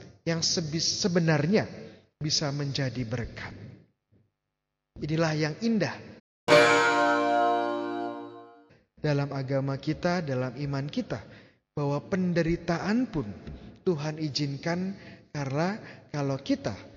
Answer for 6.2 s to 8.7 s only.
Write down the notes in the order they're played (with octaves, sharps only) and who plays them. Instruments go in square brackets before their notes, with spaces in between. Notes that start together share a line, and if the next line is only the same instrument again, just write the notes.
[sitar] A#2 D4 D5